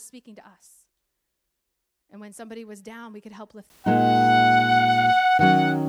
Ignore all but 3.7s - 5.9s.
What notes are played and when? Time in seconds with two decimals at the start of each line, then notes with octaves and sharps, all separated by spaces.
3.86 A#2 G#3 D#4 F#5
5.39 D#3 F#3 C#4 F#5